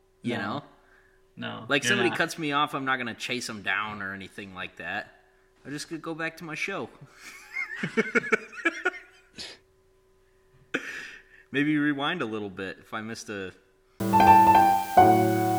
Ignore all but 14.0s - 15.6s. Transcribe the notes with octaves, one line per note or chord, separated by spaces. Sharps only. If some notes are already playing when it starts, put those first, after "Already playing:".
Already playing: A2 G3
A5
G5
A5
A5
G5
A2 F#3 F#5